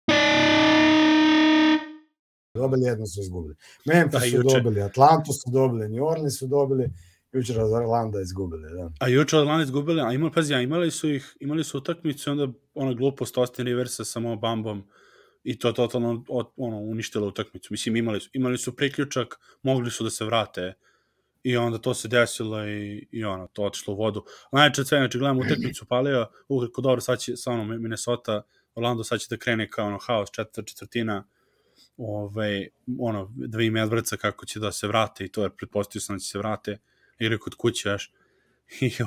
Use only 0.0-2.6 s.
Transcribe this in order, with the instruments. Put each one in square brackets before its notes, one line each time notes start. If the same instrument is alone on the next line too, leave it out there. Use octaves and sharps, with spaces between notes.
[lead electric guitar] D#4 D5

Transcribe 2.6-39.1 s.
dobili, jedno su izgubili. Memphis Da, su juče. dobili, Atlantu su dobili, New Orleans su dobili, jučer od Orlanda izgubili. Da. A juče od Orlando izgubili, a imali, pazi, a imali su ih, imali su utakmicu onda ona glupost Austin Riversa sa Mo Bambom i to totalno ono, uništilo utakmicu. Mislim, imali su, imali su priključak, mogli su da se vrate i onda to se desilo i, i ono, to otišlo u vodu. Najče sve, znači, gledam utakmicu, palio, ukratko dobro, sad će, sa ono, Minnesota, Orlando sad će da krene kao ono, haos, četvr, četvrtina, ovaj, ono, da vidim Edwardsa kako će da se vrate i to je, pretpostavio sam da će se vrate, igre kod kuće, još, i